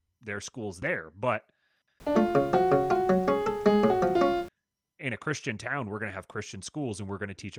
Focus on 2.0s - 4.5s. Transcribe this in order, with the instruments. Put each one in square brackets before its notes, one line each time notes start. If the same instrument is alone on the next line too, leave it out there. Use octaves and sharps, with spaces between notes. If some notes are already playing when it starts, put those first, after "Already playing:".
[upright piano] D4
[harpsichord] A3 [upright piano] F4
[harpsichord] C#3
[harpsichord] F3 [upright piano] F#4
[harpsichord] C#3
[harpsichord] F4 [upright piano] F#4
[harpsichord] F#3
[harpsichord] C#4 [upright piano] G#4
[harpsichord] A4
[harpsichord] G#3 [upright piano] G#4
[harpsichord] A2
[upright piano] F#4
[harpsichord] F3
[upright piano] F4
[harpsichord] C#4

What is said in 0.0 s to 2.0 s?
their schools there. But